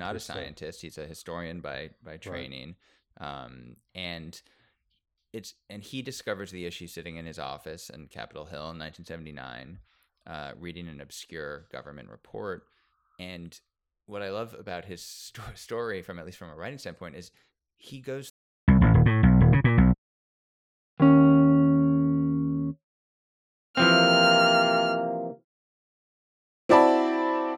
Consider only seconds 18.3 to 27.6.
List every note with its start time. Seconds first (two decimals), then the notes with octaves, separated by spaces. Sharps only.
18.68 C2
18.81 A1
18.94 D#1
19.06 A2
19.23 B1
19.41 D#1
19.53 C#3
19.64 A#2
19.78 B1
21.00 D#2 C#4
23.77 C3 E3 F3 A#3 C4 F6
26.69 C4 E4 F#4 D5 A5 B5